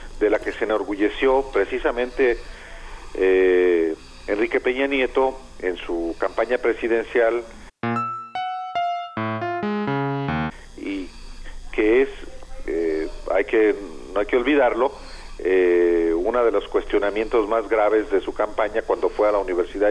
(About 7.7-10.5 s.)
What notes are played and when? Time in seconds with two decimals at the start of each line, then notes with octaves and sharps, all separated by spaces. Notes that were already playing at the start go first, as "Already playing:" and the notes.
7.83 A#2
7.96 E6
8.35 F#5
8.75 F5
9.17 A2
9.41 F4
9.63 G#3
9.87 C#3
10.28 D#2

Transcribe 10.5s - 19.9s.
y que es eh, hay que no hay que olvidarlo eh, uno de los cuestionamientos más graves de su campaña cuando fue a la Universidad